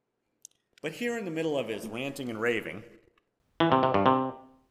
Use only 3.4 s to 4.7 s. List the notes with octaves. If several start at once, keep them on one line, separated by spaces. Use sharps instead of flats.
E3
C3
C3
G2
C3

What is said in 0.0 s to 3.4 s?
But here in the middle of his ranting and raving,